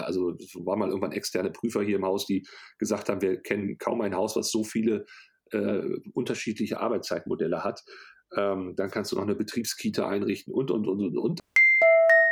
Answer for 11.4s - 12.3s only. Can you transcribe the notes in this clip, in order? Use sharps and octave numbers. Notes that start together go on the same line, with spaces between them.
C7
E5
A#6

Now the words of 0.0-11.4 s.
Also es war mal irgendwann externe Prüfer hier im Haus, die gesagt haben, wir kennen kaum ein Haus, was so viele äh, unterschiedliche Arbeitszeitmodelle hat. Ähm, dann kannst du noch eine Betriebskita einrichten und, und, und, und, und.